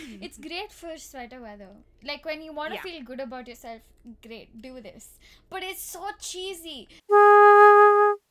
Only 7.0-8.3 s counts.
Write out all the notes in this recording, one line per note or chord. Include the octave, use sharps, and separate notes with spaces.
G#4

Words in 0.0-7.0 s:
it's great for sweater weather. Like when you want to Yeah. feel good about yourself, great, do this. But it's so cheesy.